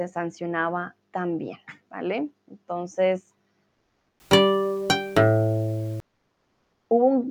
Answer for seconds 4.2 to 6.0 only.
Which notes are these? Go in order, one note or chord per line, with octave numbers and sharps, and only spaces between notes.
G3 D5
G5
A2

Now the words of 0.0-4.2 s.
se sancionaba también, ¿vale? Entonces,